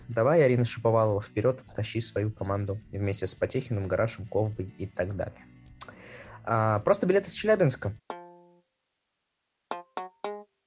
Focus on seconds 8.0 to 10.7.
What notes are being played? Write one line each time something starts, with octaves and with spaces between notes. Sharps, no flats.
F3
F3
F#3
G#3